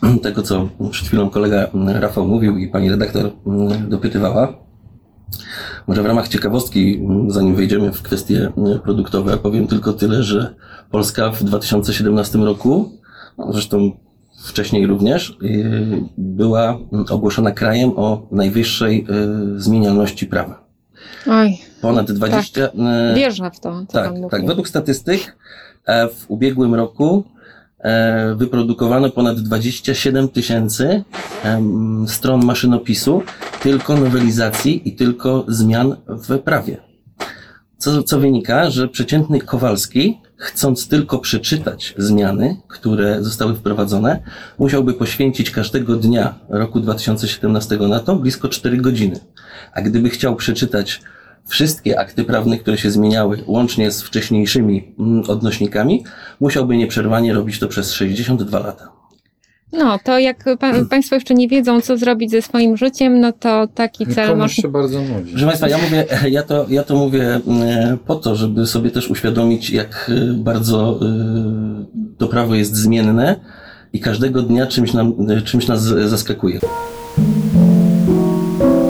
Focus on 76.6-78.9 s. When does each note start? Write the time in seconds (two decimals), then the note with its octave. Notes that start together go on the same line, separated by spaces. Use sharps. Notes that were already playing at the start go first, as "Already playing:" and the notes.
76.63 A#4
77.17 D#3 G#3 A3
77.54 F3 A3
78.08 D#4 E4 F#4
78.60 C4 E4 C#5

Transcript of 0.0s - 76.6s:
tego, co przed chwilą kolega mm, Rafał mówił i pani redaktor mm, dopytywała, może w ramach ciekawostki, zanim wejdziemy w kwestie produktowe, powiem tylko tyle, że Polska w 2017 roku, no zresztą wcześniej również, yy, była ogłoszona krajem o najwyższej yy, zmienialności prawa. Oj, Ponad 20. yy, wierzę w to, tak, tak. Według statystyk e, w ubiegłym roku e, wyprodukowano ponad 27 tysięcy stron maszynopisu tylko nowelizacji i tylko zmian w prawie. Co, co wynika, że przeciętny Kowalski, chcąc tylko przeczytać zmiany, które zostały wprowadzone, musiałby poświęcić każdego dnia roku 2017 na to blisko 4 godziny. A gdyby chciał przeczytać wszystkie akty prawne, które się zmieniały, łącznie z wcześniejszymi mm, odnośnikami, musiałby nieprzerwanie robić to przez 62 lata. No, to jak pa, Państwo jeszcze nie wiedzą, co zrobić ze swoim życiem, no to taki cel Komuś można... się bardzo nudzi. Proszę Państwa, ja mówię, ja to, ja to mówię mm, po to, żeby sobie też uświadomić, jak y, bardzo to prawo jest zmienne i każdego dnia czymś, nam, czymś nas zaskakuje.